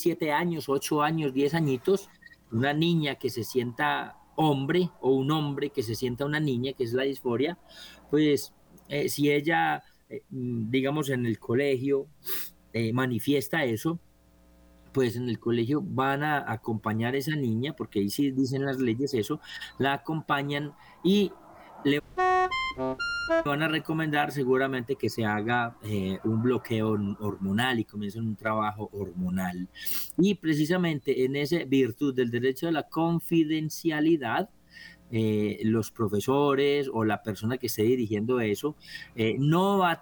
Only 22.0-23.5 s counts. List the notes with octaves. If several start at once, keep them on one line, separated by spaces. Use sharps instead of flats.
F#4
C6
C3
F6
E4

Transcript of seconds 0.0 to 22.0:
7 años, 8 años, 10 añitos, una niña que se sienta hombre o un hombre que se sienta una niña, que es la disforia, pues si ella eh, digamos, en el colegio, eh, manifiesta eso, pues en el colegio van a acompañar a esa niña, porque ahí sí dicen las leyes eso, la acompañan y le